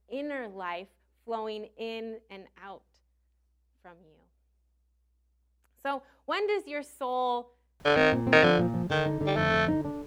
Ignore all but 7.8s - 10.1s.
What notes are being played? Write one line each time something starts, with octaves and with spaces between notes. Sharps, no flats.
D3
D#3 C4
A#2
C4
D#3
D3 F3
A#2
F3
D3 D#3
D#4
D3
G3
F2 A3
D3
D#4
D4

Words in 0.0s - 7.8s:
inner life flowing in and out from you. So, when does your soul